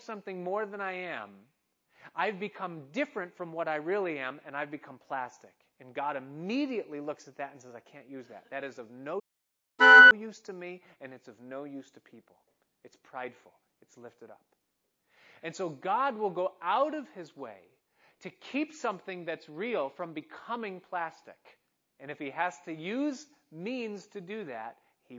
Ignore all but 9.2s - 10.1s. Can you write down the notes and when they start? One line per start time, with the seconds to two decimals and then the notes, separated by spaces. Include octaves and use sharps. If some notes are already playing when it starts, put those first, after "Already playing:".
9.80 C4 A4 B5 F#6